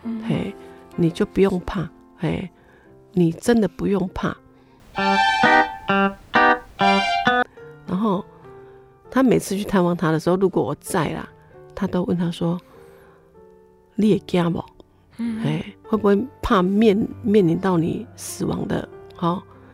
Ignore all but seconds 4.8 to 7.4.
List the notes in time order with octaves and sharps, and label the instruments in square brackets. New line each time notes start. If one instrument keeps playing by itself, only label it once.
[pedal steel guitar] G3 [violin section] G5 A5
[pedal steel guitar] B3 D#4 G4
G3
B3 D#4 G4
[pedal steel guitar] G3 [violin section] F5 G5
[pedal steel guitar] B3